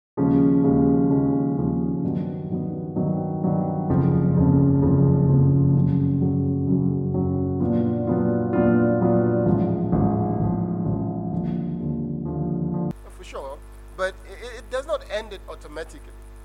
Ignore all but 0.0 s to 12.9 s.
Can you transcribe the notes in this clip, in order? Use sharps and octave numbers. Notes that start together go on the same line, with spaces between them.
D#2 C#3 F3 G#3 C#4
D#2 C#3 F3 G#3 C#4
D#2 C#3 F3 G#3 C#4
D#2 C#3 F3 G#3 C#4
G2 D#3 F#3 B3
G2 D#3 F#3 B3
G2 D#3 F#3 B3
G2 D#3 F#3 B3
F#1 F2 C#3 F3
F#1 F2 C#3 F3
F#1 F2 C#3 F3
F#1 F2 C#3 F3
F#2 C#3 F#3
F#2 C#3 F#3
F#2 C#3 F#3
F#2 C#3 F#3
A#2 F#3 B3 D4 F4
A#2 F#3 B3 D4 F4
A#2 F#3 B3 D4 F4
A#2 F#3 B3 D4 F4
A1 G#2 F3
A1 G#2 F3
A1 G#2 F3
A1 G#2 F3
D#2 D3 F3
D#2 D3 F3
D#2 D3 F3
D3 F3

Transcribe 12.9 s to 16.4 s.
for sure, but it, it does not end it automatically.